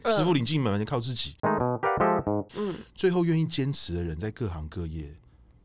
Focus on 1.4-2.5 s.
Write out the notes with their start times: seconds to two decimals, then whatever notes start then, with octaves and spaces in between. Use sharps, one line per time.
1.43 D#3 G#3 A3 D#4
1.60 B2
1.83 G4 A#4 B4 D5 F5 F#5
2.00 F3 G#3 G4 A4 D#5 E5
2.27 G#2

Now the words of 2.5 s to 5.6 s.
嗯，最后愿意坚持的人，在各行各业